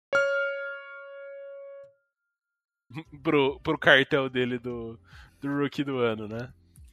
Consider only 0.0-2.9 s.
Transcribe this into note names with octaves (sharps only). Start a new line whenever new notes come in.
C#5 F6